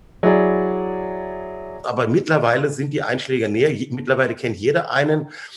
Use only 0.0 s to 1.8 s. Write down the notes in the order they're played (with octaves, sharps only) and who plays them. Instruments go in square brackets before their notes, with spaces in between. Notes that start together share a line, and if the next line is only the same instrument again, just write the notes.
[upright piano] F#3 E4 G#4 D5